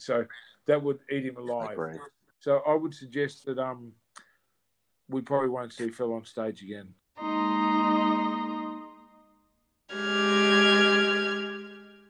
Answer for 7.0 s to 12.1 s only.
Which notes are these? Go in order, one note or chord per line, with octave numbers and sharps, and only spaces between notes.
G#3 A#3 D#4 D#5 A#5 C6
G#3 G4 F6 G#6